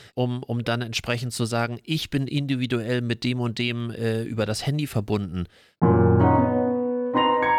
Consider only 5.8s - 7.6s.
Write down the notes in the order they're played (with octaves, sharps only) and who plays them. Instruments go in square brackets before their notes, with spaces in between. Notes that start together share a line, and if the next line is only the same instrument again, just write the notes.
[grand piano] F#2 A#2 D#3
C#4 D#4 D#5 F#5
B3 C#5
C4 D#4 B4 C6 A#6 F7
A#5 G#6 C#7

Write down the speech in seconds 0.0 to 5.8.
um, um dann entsprechend zu sagen, ich bin individuell mit dem und dem äh, über das Handy verbunden